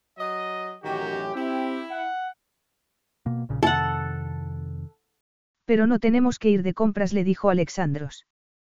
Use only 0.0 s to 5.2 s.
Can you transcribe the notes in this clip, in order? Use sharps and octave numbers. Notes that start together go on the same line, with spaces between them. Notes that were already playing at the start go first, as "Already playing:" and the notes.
F#3 D#5
A1 F#2 D#3 F#4 G4
C4 E4 G4
F#5
B2 A#3
A#1 A#2 C#3
F2 C3 D#3 A4 F#5